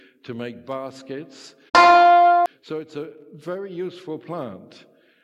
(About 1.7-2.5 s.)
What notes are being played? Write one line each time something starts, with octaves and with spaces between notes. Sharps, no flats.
F4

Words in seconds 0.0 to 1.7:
to make baskets.